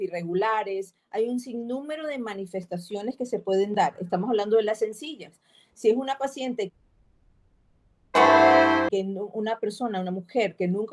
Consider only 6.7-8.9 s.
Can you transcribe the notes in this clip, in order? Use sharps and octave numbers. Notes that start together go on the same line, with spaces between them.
G2 E3 A3 B3 E4 C5